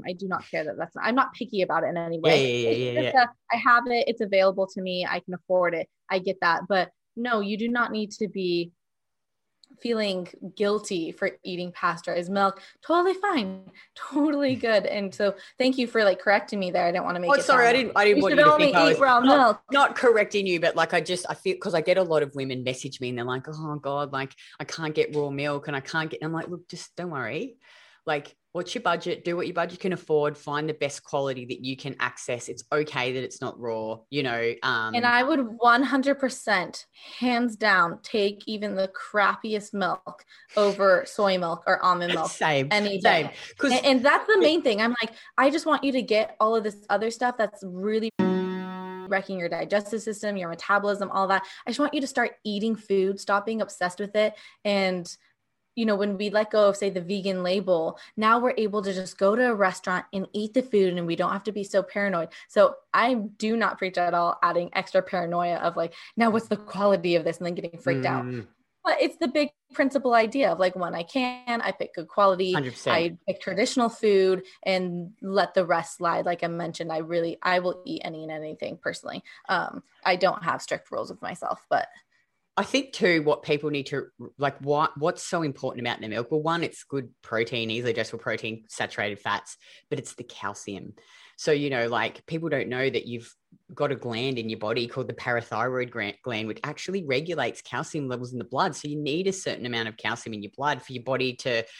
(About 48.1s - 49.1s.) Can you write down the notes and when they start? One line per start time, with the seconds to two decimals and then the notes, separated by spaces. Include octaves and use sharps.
48.19 F#3